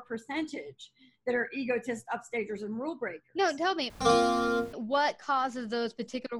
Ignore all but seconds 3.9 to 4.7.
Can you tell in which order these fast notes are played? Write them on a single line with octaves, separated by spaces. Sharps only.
C4 A#3 F4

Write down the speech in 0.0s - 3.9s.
percentage that are egotists, upstagers, and rule breakers. No, tell me